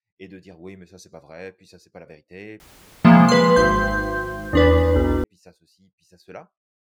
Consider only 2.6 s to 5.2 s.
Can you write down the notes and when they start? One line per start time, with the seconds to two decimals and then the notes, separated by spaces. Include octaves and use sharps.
3.04 C3 E3 F3 G#3 A#3
3.28 B4 C6
3.56 G#1 C6 G6
4.53 E2 D4 B4
4.96 B1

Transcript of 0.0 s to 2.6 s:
et de dire oui mais ça c'est pas vrai puis ça c'est pas la vérité